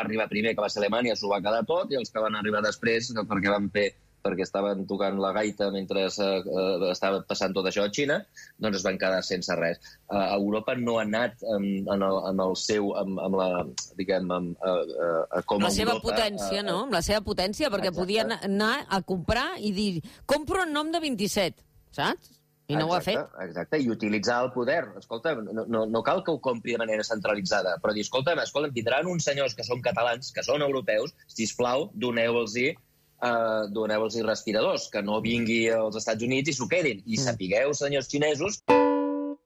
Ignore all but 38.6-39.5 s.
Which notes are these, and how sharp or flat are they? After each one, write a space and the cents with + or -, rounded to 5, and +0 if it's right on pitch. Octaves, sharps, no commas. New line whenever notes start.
D4 -35 B4 +0 A5 +0